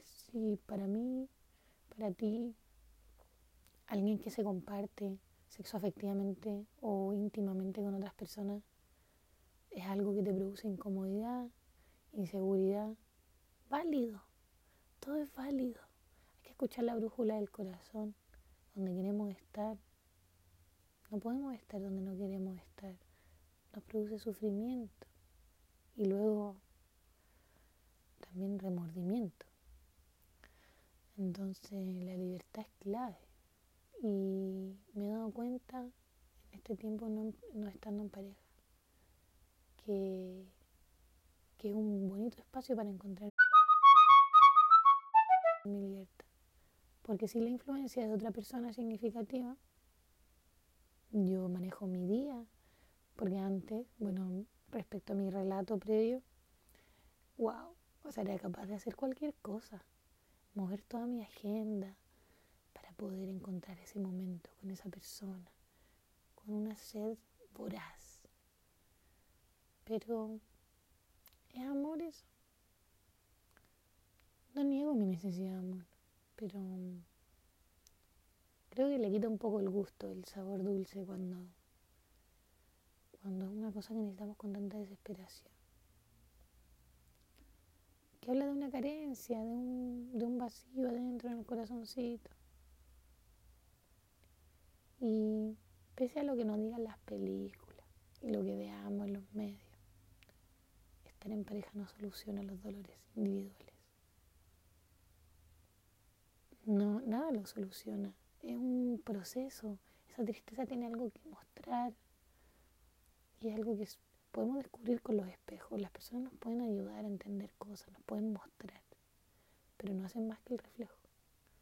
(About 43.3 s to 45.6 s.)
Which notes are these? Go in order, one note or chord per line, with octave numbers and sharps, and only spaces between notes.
F#6
D#6
D#6
C#6
D#6
C#6
D#6
C#6
D#6
E6
C#6
A5
F#5
E5